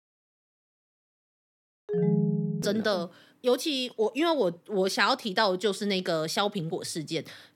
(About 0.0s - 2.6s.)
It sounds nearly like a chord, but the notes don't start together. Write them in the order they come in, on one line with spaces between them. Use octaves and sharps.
G#4 F3 D#3 G#3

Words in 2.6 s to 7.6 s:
真的，尤其我，因为我我想要提到的就是那个削苹果事件。